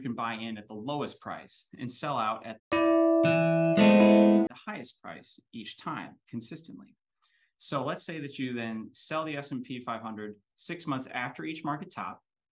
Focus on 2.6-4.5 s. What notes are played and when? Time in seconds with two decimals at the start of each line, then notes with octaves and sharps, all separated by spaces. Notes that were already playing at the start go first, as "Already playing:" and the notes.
2.72 E4 D5 E5
3.25 E3
3.77 G#3 A3 B3 C5 D#5 A5
4.00 E4